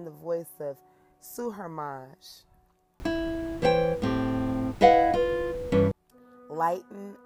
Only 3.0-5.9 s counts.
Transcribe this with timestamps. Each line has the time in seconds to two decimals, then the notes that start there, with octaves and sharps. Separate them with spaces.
3.05 E4
3.62 E3 C5 C#5 E5 G5
4.02 A2 C4 G4
4.81 E4 B4 D#5 F5 F#5
5.14 F4
5.72 G2 E3 C#4 D4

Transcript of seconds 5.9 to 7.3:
lighten